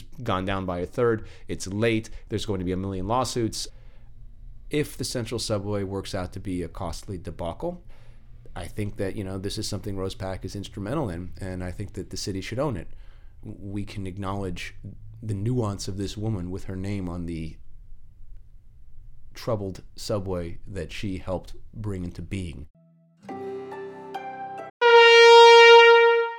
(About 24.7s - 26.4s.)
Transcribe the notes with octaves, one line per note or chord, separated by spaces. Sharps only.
A#4